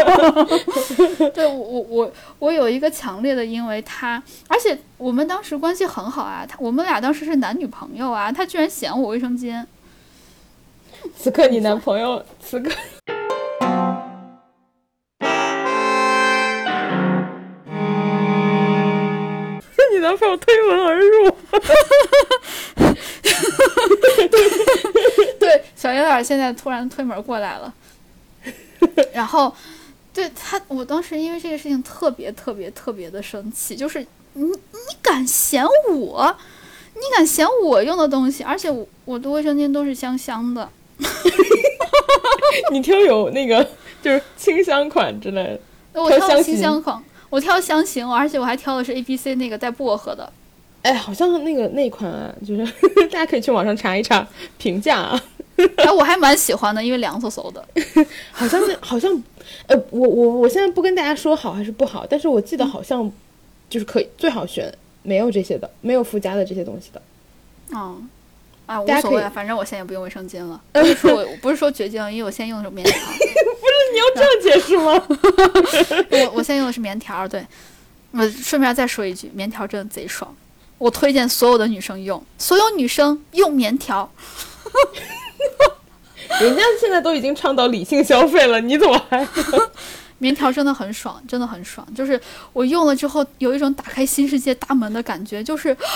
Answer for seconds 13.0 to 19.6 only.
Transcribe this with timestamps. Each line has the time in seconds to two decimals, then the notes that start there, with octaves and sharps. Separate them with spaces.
13.09 G#4 A#4 A5
13.30 C5 D5
13.61 B2 F3 F#3 B3 C4
15.22 C#4 E4 G4 A#4
15.66 A3 C5 G5
16.66 G3 D#4 F#5
16.90 D#3 F#3 C4
17.69 D#3 G3 G#3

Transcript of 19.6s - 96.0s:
你男朋友推门而入，对，小圆脸现在突然推门过来了，然后对他，我当时因为这个事情特别特别特别的生气，就是你你敢嫌我，你敢嫌我用的东西，而且我我的卫生巾都是香香的，你挑有那个就是清香款之类的，我挑清香款。我挑香型，而且我还挑的是 A B C 那个带薄荷的。哎，好像那个那款啊，就是大家可以去网上查一查评价啊。哎，我还蛮喜欢的，因为凉飕飕的。好像是，好像，呃，我我我现在不跟大家说好还是不好，但是我记得好像就是可以最好选没有这些的，没有附加的这些东西的。嗯。啊，无所谓，反正我现在也不用卫生巾了。不是说我不是说绝经，因为我现在用的是棉条。不是你要这样解释吗？我我现在用的是棉条，对。我顺便再说一句，棉条真的贼爽，我推荐所有的女生用，所有女生用棉条。人家现在都已经倡导理性消费了，你怎么还？棉条真的很爽，真的很爽。就是我用了之后，有一种打开新世界大门的感觉，就是